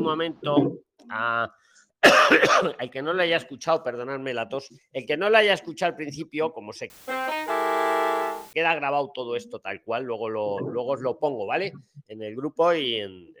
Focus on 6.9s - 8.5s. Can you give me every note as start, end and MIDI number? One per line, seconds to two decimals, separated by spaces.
7.08 7.25 60
7.28 7.42 63
7.47 8.41 56
7.47 8.41 64
7.47 8.41 67
7.47 8.41 69
7.47 8.41 70